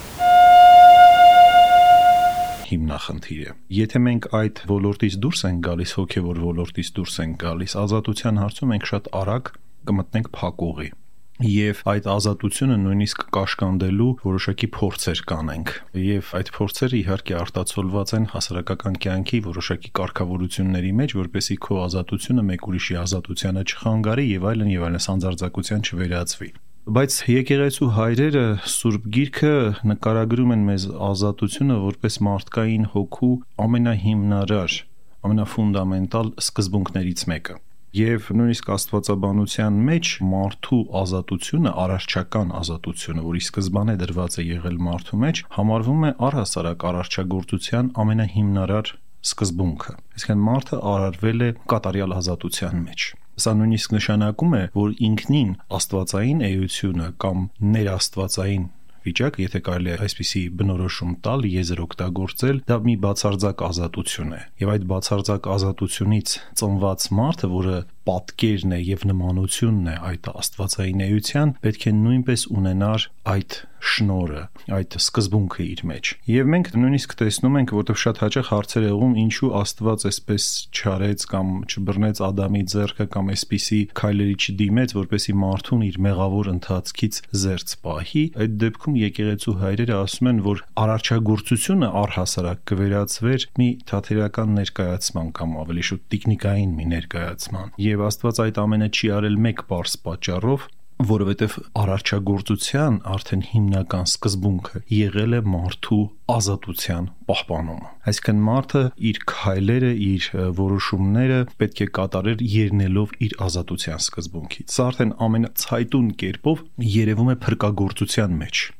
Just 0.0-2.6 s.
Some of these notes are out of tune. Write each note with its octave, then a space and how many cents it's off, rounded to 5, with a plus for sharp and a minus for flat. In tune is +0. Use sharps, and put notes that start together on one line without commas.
F5 +30